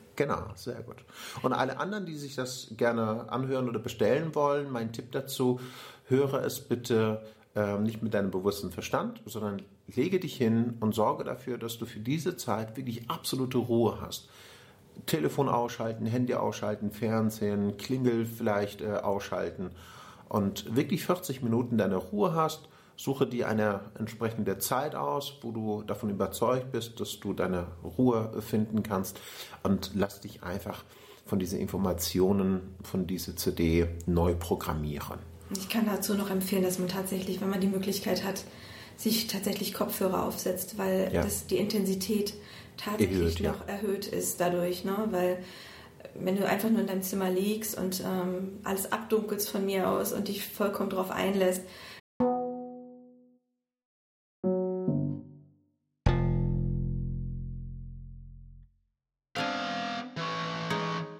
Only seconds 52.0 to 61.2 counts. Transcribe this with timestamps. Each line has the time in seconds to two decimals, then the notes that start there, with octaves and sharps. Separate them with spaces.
52.20 B3
54.44 F#3
54.88 G1
56.06 F1 F3
59.36 B3 C4 D4 F5 G#5
60.17 E3 C#4
60.70 G#3 D#4 C#5